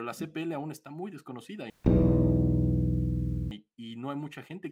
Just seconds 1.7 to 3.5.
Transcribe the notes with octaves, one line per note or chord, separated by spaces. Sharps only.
B1 E2